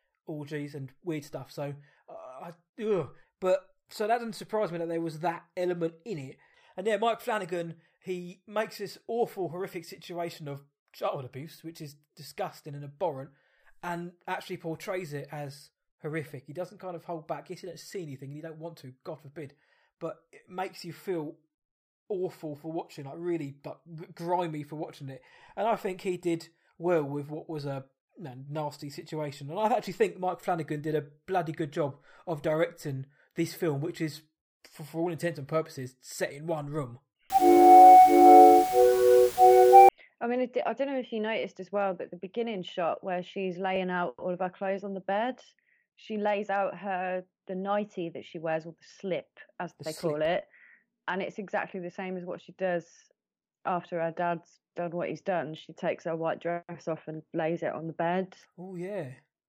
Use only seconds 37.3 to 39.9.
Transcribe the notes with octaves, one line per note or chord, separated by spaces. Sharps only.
G5
D4 F4 A4 C#5 F#5
D4 F4 A4 C#5
F#4 B4
F#4 B4 F#5
G5